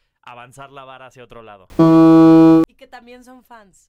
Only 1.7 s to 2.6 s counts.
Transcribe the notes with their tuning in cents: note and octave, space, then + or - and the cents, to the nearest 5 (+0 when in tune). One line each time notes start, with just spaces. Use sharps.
E3 -25